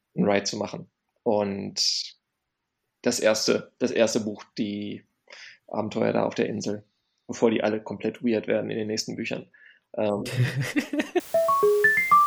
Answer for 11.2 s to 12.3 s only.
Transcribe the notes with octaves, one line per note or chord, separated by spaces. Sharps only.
E5
C#6
G#4
A6
C7
D6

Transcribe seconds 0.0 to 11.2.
einen Ride zu machen. Und das erste, das erste Buch, die Abenteuer da auf der Insel, bevor die alle komplett weird werden in den nächsten Büchern, ähm,